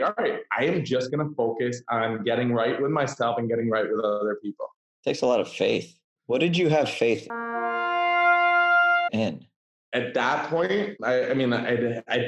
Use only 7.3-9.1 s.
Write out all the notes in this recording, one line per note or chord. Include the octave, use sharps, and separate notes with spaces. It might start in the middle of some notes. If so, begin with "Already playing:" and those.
Already playing: A#3
F4 F5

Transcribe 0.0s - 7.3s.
all right i am just going to focus on getting right with myself and getting right with other people takes a lot of faith. What did you have faith